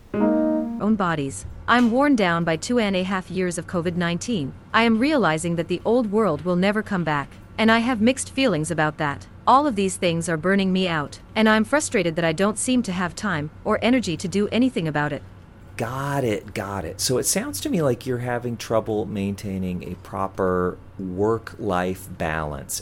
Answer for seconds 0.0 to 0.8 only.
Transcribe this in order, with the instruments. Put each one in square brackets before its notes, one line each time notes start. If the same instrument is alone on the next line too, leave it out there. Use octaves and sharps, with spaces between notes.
[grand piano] G#3
[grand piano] A#3 [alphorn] D#4